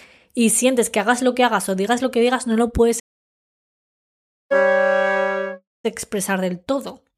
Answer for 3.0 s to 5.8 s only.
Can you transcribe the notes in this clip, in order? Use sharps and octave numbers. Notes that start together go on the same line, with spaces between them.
G3 C#5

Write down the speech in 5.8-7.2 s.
expresar del todo.